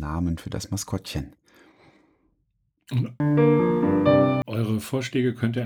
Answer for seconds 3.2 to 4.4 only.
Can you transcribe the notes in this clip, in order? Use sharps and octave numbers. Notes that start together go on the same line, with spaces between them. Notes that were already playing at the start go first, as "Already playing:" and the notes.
Already playing: D3
A#3
F3
G2
C3 D5